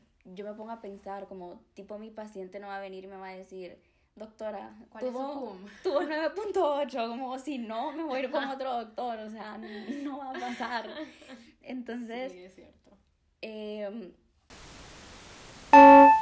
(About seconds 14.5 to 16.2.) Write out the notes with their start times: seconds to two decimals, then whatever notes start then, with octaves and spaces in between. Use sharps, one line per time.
15.73 C#4 A5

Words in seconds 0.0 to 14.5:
yo me pongo a pensar como tipo mi paciente no va a venir y me va a decir, doctora, ¿cuál tuvo, es Tuvo 9.8, como si no, me voy a ir con otro doctor, o sea, no, va a pasar. Entonces, sí, es cierto. Eh,